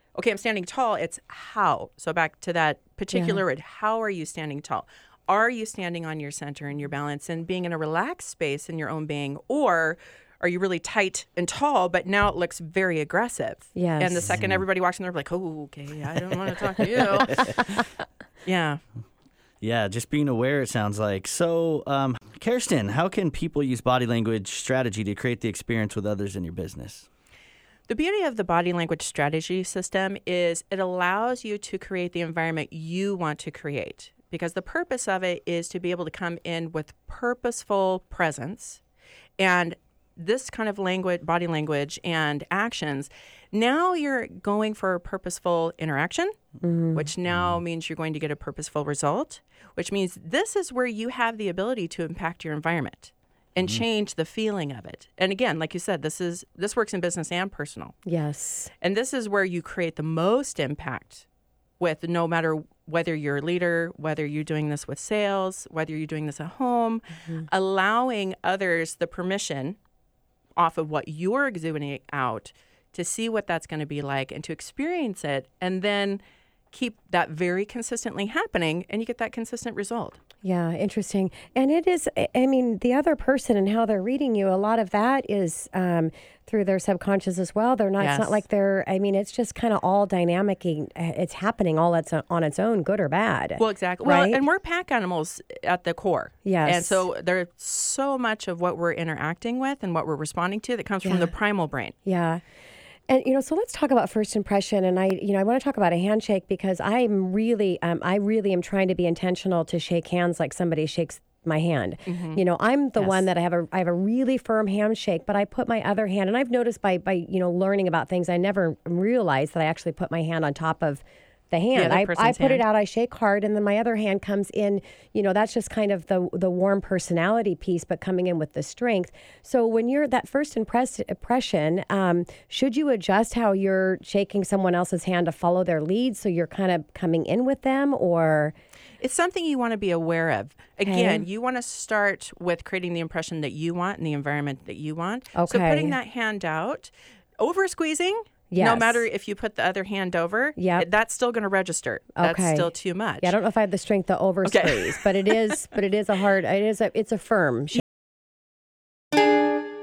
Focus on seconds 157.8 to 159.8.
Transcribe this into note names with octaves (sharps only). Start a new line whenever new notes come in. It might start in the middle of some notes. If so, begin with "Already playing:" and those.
D4 G#4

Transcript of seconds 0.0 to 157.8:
okay, I'm standing tall, it's how. So back to that particular word, how are you standing tall? Are you standing on your center and your balance and being in a relaxed space in your own being? Or are you really tight and tall, but now it looks very aggressive? Yes. And the second everybody walks in, they're like, oh, okay, I don't want to talk to you. yeah. Yeah, just being aware, it sounds like. So, um, Kirsten, how can people use body language strategy to create the experience with others in your business? The beauty of the body language strategy system is it allows you to create the environment you want to create because the purpose of it is to be able to come in with purposeful presence and this kind of language body language and actions now you're going for a purposeful interaction mm-hmm. which now mm-hmm. means you're going to get a purposeful result which means this is where you have the ability to impact your environment and mm-hmm. change the feeling of it. And again like you said this is this works in business and personal. Yes. and this is where you create the most impact with no matter whether you're a leader, whether you're doing this with sales, whether you're doing this at home, allowing others the permission off of what you're exuding out to see what that's going to be like and to experience it and then keep that very consistently happening and you get that consistent result. Yeah, interesting. And it is, I- mean, the other person and how they're reading you, a lot of that is um, through their subconscious as well. They're not, it's not like they're, I mean, it's just kind of all dynamic. It's happening all its, on its own, good or bad. Well, exactly. Right? Well, and we're pack animals at the core. Yes. And so there's so much of what we're interacting with and what we're responding to that comes from the primal brain. Yeah. And you know, so let's talk about first impression. And I, you know, I want to talk about a handshake because I'm really, um, I really am trying to be intentional to shake hands like somebody shakes my hand. You know, I'm the one that I have a, I have a really firm handshake, but I put my other hand, and I've noticed by, by you know, learning about things, I never realized that I actually put my hand on top of the hand. other I, I put it out, I shake hard, and then my other hand comes in. You know, that's just kind of the the warm personality piece, but coming in with the strength. So when you're that first impress, impression, um, should you adjust how you're shaking someone else's hand to follow their lead, so you're kind of coming in with them, or It's something you want to be aware of. Again, you want to start with creating the impression that you want and the environment that you want. Okay. So putting that hand out, over squeezing. No matter if you put the other hand over, Yep. that's still going to register. That's Okay. still too much. yeah, I don't know if I have the strength to over squeeze, but it is, but it is a hard, it is a, it's a firm shake.